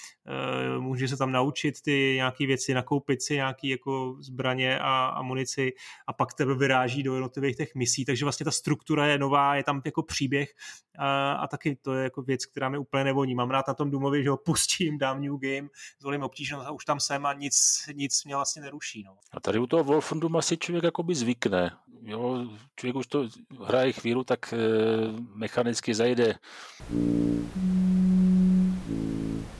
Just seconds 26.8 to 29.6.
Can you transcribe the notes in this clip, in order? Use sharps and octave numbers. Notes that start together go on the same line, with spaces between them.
A#1
F#3
A1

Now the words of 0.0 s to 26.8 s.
eh, může se tam naučit ty nějaké věci, nakoupit si nějaké jako zbraně a, a munici a pak tebe vyráží do jednotlivých těch misí, takže vlastně ta struktura je nová, je tam jako příběh a, a taky to je jako věc, která mi úplně nevoní. Mám rád na tom Dumovi, že ho pustím, dám new game, zvolím obtížnost a už tam jsem a nic, nic mě vlastně neruší. No. A tady u toho Wolfenduma si člověk jakoby zvykne. Jo, člověk už to hraje chvíli, tak e, mechanicky zajde